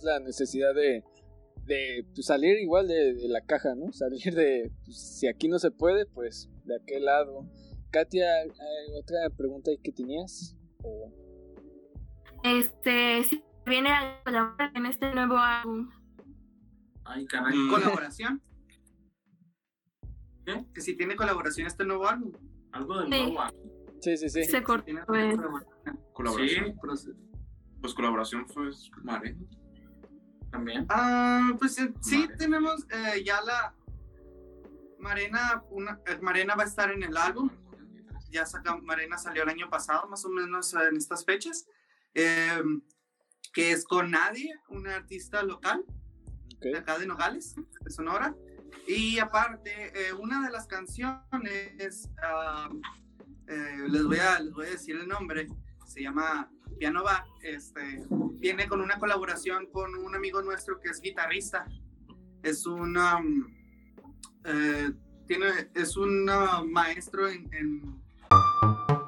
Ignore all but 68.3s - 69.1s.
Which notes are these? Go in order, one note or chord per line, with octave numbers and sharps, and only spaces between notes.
G2 D6
A2
D3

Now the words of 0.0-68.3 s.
la necesidad de, de pues, salir igual de, de la caja, ¿no? Salir de, pues, si aquí no se puede, pues de aquel lado. Katia, ¿hay otra pregunta ahí que tenías? O- Este, si viene a colaborar en este nuevo álbum. Ay, caray. Mm. ¿Colaboración? ¿Qué? Que si tiene colaboración este nuevo álbum. Algo de Sí. nuevo. ah. Sí, sí, sí. Se cortó. Pues. colaboración. Sí, pues, colaboración fue Mare. también. Ah, pues eh, sí, tenemos eh, ya la Marena, una, eh, Marena va a estar en el álbum. Ya saca, Marena salió el año pasado, más o menos en estas fechas. eh, que es con Nadie, una artista local Ok. de acá de Nogales, de Sonora. Y aparte, eh, una de las canciones, ah, eh, les, voy a, les voy a decir el nombre, se llama Piano Va, este, viene con una colaboración con un amigo nuestro que es guitarrista. Es un, um, eh, tiene, es un uh, maestro en, en